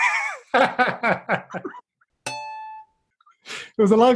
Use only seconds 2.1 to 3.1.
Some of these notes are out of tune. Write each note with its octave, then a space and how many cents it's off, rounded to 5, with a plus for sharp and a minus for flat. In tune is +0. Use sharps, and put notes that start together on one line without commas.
A5 -15